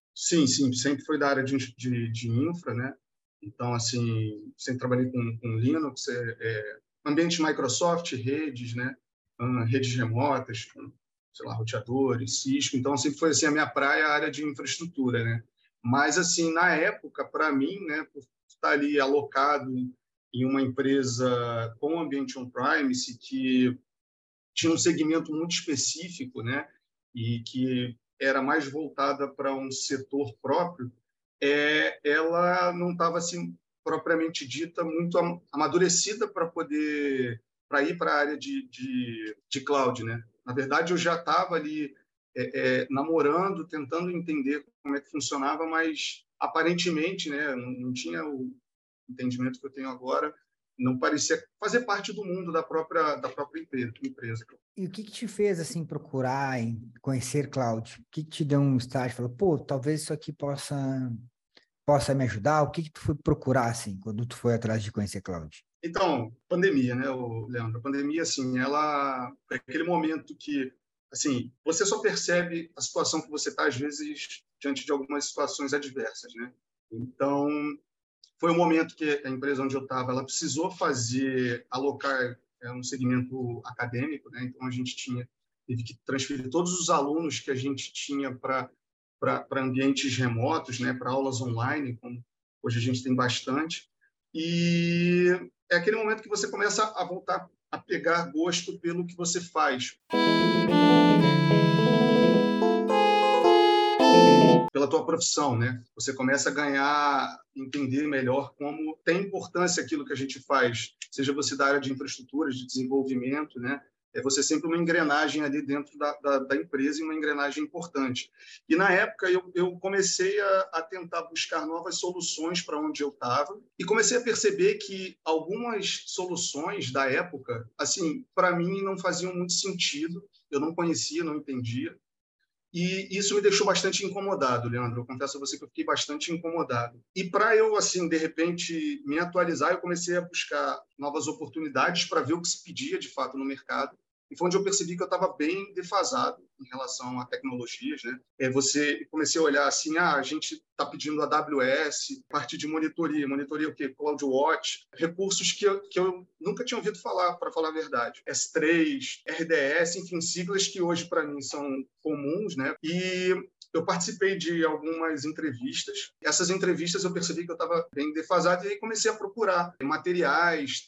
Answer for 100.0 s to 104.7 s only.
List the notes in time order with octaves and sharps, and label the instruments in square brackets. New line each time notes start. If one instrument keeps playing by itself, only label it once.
[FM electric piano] G#3 B3 [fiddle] E4
[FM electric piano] E3 G#3
F3 A3
F3 A3
[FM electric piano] F3 A3 [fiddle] D4
[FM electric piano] F3 A3
B3
F3 A3
E3 G#3
[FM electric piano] D3 F3 [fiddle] E4
[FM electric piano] E3 G#3
A3
B3
A3
B3
A3
B3
F3 A3
G#3 B3
F4 A4
[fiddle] G#4 [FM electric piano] A4 C5
[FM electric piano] C5
B4
[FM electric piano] F4 A4 [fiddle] G#4
[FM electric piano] C4 E4 [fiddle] A4
[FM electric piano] B3
F3 A3
D3 F3
E3 G#3
B3